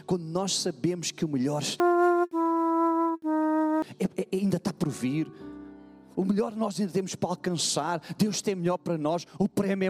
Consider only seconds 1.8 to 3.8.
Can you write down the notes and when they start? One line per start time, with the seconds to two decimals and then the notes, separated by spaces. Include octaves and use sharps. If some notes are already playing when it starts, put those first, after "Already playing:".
Already playing: F4
2.32 E4
3.23 D#4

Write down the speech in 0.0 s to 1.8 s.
Quando nós sabemos que o melhor